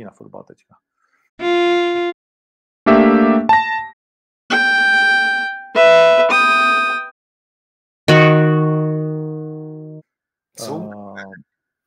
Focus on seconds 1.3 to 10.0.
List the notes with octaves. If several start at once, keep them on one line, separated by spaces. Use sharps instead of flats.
F4
A3 A#3 D4 G4 E5
A5 A#6
G5
B4 E5
G5 D#6
D#3 F#4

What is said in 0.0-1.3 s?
na fotbal teďka.